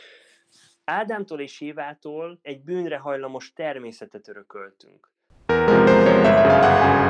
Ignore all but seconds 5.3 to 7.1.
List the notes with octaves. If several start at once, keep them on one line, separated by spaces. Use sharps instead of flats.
E2 A#4
C3 F3 G#3 A#4
E2 C5
C3 F3 G#3 C#5
G1 E5
E5
F#2 C#3
F5
G1 F#5
F#2 C#3 G#5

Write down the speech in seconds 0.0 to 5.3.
Ádámtól és Évától egy bűnre hajlamos természetet örököltünk.